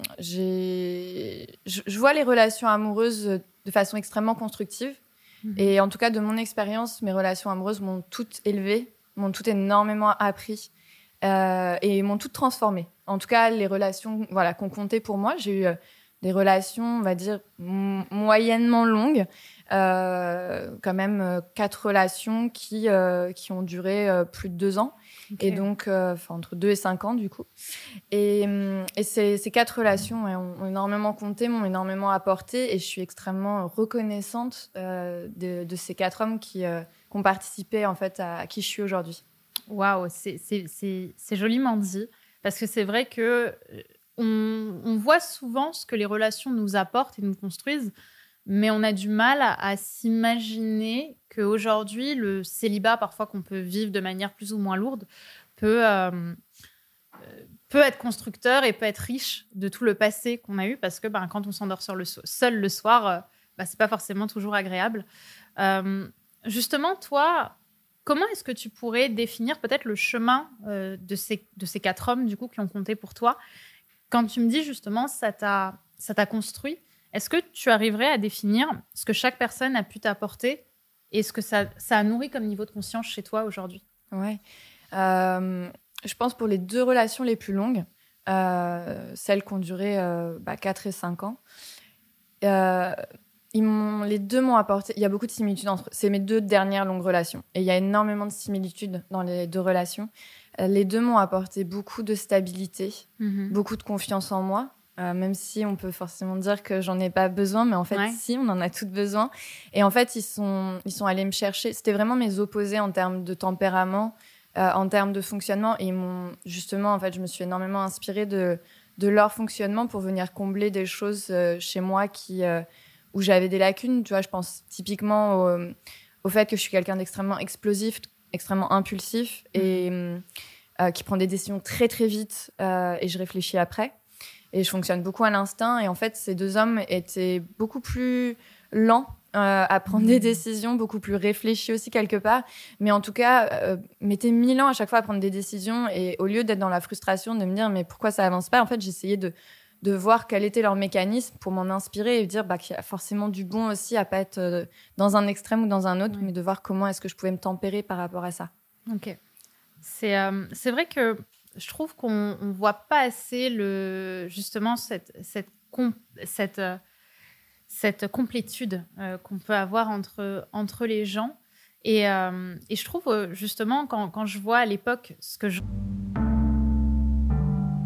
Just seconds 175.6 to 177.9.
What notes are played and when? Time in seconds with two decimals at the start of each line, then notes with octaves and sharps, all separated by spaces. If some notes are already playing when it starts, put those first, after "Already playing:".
Already playing: A1 G2 G3
176.15 C2 C3 A3 D4
177.30 D2 D3 G3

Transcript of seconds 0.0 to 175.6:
j'ai, je, je, vois les relations amoureuses de façon extrêmement constructive. Mhm. Mmh. Et en tout cas, de mon expérience, mes relations amoureuses m'ont toutes élevée, m'ont toutes énormément appris euh, et m'ont toutes transformées. En tout cas, les relations voilà, qu'on comptait pour moi, j'ai eu euh, des relations, on va dire, moyennement longues, euh, quand même euh, quatre relations qui, euh, qui ont duré euh, plus de deux ans, Okay. et donc enfin entre deux et cinq ans du coup. Et, et ces, ces quatre relations ouais, ont, énormément compté, m'ont énormément apporté, et je suis extrêmement reconnaissante de, de, ces quatre hommes qui, qui ont participé en fait à, à qui je suis aujourd'hui. Waouh, c'est joliment dit. Parce que c'est vrai que on, on, voit souvent ce que les relations nous apportent et nous construisent, mais on a du mal à, à s'imaginer qu'aujourd'hui, le célibat, parfois qu'on peut vivre de manière plus ou moins lourde, peut, euh, peut être constructeur et peut être riche de tout le passé qu'on a eu, parce que ben, quand on s'endort seul le soir, euh, ben, c'est pas forcément toujours agréable. Euh, justement, toi, Comment est-ce que tu pourrais définir peut-être le chemin euh, de, ces, de ces quatre hommes du coup qui ont compté pour toi? Quand tu me dis justement ça t'a construit, est-ce que tu arriverais à définir ce que chaque personne a pu t'apporter et ce que ça, ça a nourri comme niveau de conscience chez toi aujourd'hui? Ouais. Euh, je pense pour les deux relations les plus longues, euh, celles qui ont duré euh, bah, 4 et 5 ans, euh, ils les deux m'ont apporté. Il y a beaucoup de similitudes entre. C'est mes deux dernières longues relations, et il y a énormément de similitudes dans les deux relations. Euh, les deux m'ont apporté beaucoup de stabilité, Mhm. beaucoup de confiance en moi. Euh, même si on peut forcément dire que j'en ai pas besoin, mais en fait, Ouais. si, on en a toutes besoin. Et en fait, ils sont, ils sont allés me chercher. C'était vraiment mes opposés en termes de tempérament, euh, en termes de fonctionnement. Et ils m'ont, justement, en fait, je me suis énormément inspirée de, de leur fonctionnement pour venir combler des choses euh, chez moi qui, euh, où j'avais des lacunes. Tu vois, je pense typiquement au, au fait que je suis quelqu'un d'extrêmement explosif, extrêmement impulsif et euh, qui prend des décisions très très vite euh, et je réfléchis après. Et je fonctionne beaucoup à l'instinct. Et en fait, ces deux hommes étaient beaucoup plus lents euh, à prendre des décisions, beaucoup plus réfléchis aussi quelque part. Mais en tout cas, euh, mettaient mille ans à chaque fois à prendre des décisions. Et au lieu d'être dans la frustration de me dire mais pourquoi ça avance pas, en fait, j'essayais de de voir quel était leur mécanisme pour m'en inspirer et dire bah, qu'il y a forcément du bon aussi à pas être euh, dans un extrême ou dans un autre, mais de voir comment est-ce que je pouvais me tempérer par rapport à ça. Ok. C'est euh, c'est vrai que je trouve qu'on ne voit pas assez le, justement cette, cette, euh, cette complétude euh, qu'on peut avoir entre, entre les gens. Et, euh, et je trouve justement, quand, quand je vois à l'époque ce que je